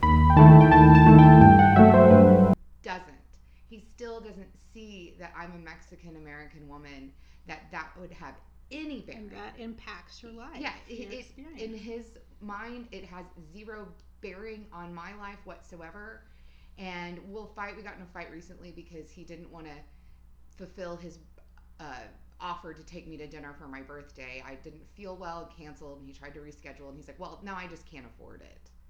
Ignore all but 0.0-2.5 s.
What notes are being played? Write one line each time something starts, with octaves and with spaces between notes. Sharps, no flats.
D#2 B5
G5
D#3 A3 E4 A5
G5
D#2 A5
A5
D#3 A3 E4
G5
G2 G5
F#5
F#3 A3 E5
C5
G2 B4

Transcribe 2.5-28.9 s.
doesn't. He still doesn't see that i'm a mexican american woman that that would have any bearing. And that impacts your life. Yeah, your it, in his mind, it has zero bearing on my life whatsoever. And we'll fight. We got in a fight recently because he didn't want to fulfill his uh, offer to take me to dinner for my birthday. I didn't feel well, canceled, and he tried to reschedule. And he's like, "Well, now I just can't afford it."